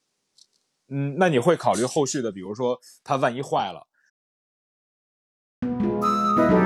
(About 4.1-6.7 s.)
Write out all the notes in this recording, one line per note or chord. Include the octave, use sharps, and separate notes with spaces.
B3
G#3 F4
D#6 E6
B3 E4 B4 D#5
F#3 D#4 G4 A4